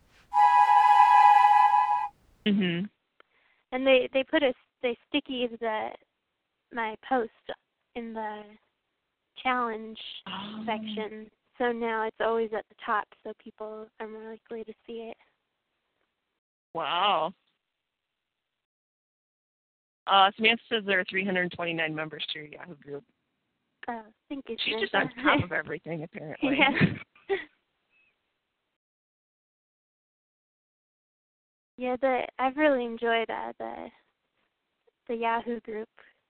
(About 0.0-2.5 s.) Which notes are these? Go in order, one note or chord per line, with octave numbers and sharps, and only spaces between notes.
G#5 A5 B5